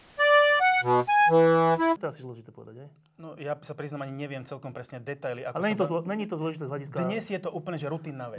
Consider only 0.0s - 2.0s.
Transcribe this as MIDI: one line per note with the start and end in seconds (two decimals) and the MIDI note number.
0.19 0.59 74
0.60 0.81 78
0.82 1.00 47
1.09 1.28 80
1.29 1.74 52
1.79 1.92 64